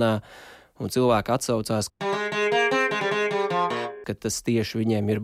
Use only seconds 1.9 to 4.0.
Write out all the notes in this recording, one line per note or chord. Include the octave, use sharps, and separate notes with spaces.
G3
G#3
G#3
A#3
C4
G#3
G3
G#3
G3
F3
A#2